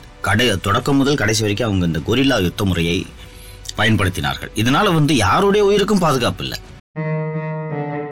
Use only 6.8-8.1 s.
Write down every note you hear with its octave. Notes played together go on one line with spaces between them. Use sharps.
D#3
D#3
D3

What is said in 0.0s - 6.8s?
கடை தொடக்கம் முதல் கடைசி வரைக்கும் அவங்க இந்த கொரில்லா யுத்த முறையை பயன்படுத்தினார்கள். இதனால வந்து யாருடைய உயிருக்கும் பாதுகாப்பு இல்லை.